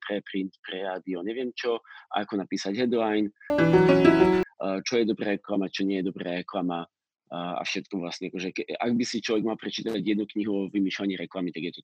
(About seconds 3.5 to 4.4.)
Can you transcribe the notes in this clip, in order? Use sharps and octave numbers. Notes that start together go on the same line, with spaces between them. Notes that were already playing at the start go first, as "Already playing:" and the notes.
Already playing: D4
E3
F#3
C#4
E4
F#3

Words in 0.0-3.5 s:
pre print, pre rádio, neviem čo, ako napísať headline,